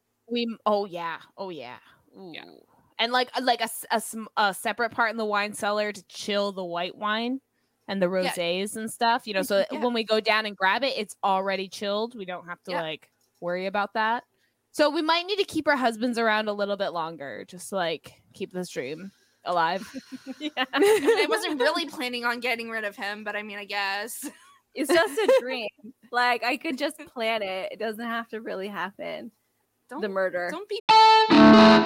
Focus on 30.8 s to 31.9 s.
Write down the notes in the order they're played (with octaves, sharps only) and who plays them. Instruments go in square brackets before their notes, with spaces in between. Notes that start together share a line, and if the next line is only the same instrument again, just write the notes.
[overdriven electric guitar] A4 A5
[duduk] A3 [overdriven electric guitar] D4 E4
[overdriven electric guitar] E4 G#4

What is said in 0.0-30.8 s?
we oh yeah, oh yeah, Ooh. Yeah. and like uh, like a, s- a sm- a separate part in the wine cellar to chill the white wine and the Yeah. rosés and stuff. You know, mm-hmm, so Yeah. when we go down and grab it, it's already chilled. We don't have to Yeah. like worry about that. So we might need to keep our husbands around a little bit longer, just to, like keep this dream alive. Yeah. I wasn't really planning on getting rid of him, but I mean, I guess. It's just a dream. like I could just plan it. It doesn't have to really happen. the murder. Don't be